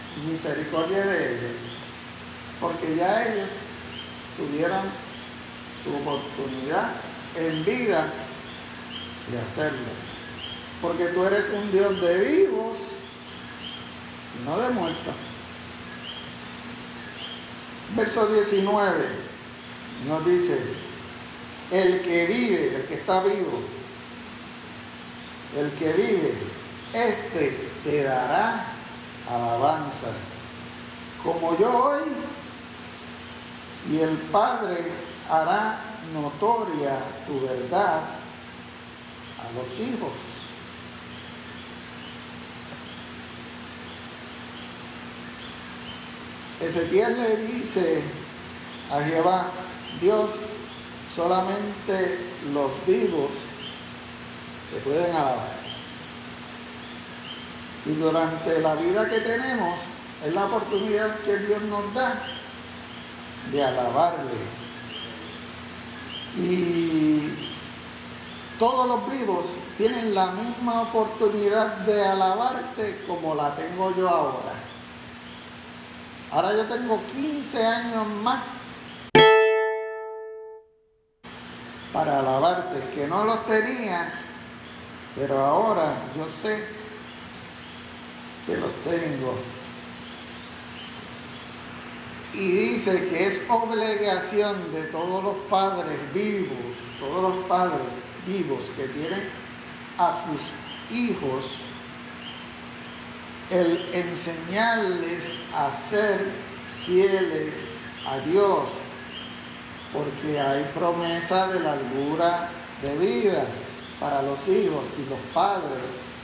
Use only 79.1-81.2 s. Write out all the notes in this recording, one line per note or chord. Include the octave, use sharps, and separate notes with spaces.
A4 E5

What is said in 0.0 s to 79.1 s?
misericordia de ellos, porque ya ellos tuvieron su oportunidad en vida de hacerlo. Porque tú eres un Dios de vivos y no de muertos. Verso 19 nos dice, el que vive, el que está vivo, el que vive este te dará alabanza, como yo hoy, y el Padre hará notoria tu verdad a los hijos. Ezequiel le dice a Jehová, Dios, solamente los vivos te pueden alabar. Y durante la vida que tenemos es la oportunidad que Dios nos da de alabarle. Y todos los vivos tienen la misma oportunidad de alabarte como la tengo yo ahora. Ahora yo tengo 15 años más